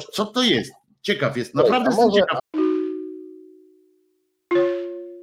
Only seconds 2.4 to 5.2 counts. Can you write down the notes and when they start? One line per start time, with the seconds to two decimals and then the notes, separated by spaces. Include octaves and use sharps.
2.54 D#4 F#4
4.51 F4 C#5